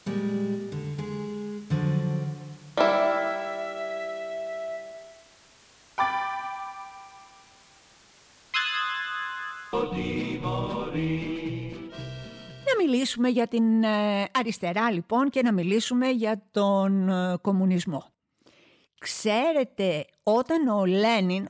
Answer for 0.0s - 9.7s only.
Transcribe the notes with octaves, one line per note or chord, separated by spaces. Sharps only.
A#2 G3 G#3
D3
G#3 G#4
D3 F3 F#3
G3 A#3 E4 E5
G5 B5 D6 A6
C6 D#6 E6 F#6 G#6 A6